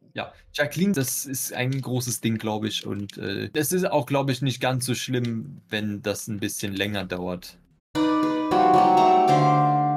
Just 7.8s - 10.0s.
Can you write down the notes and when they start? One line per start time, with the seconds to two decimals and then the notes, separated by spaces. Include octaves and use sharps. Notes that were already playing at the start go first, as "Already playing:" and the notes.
7.95 D#4 B4 D5
8.23 B4
8.51 F3 G3 F#4
8.74 F#3 G3 G4
8.97 A3 A5 A#5
9.28 D3 C5 F5 D6